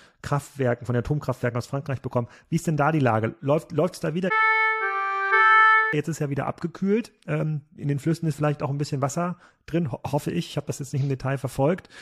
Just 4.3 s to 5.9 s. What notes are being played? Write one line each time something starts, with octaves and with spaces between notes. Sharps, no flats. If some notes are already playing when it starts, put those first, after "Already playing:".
A4
G4
A4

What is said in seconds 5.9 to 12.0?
Jetzt ist ja wieder abgekühlt. Ähm, in den Flüssen ist vielleicht auch ein bisschen Wasser drin, ho hoffe ich. Ich habe das jetzt nicht im Detail verfolgt.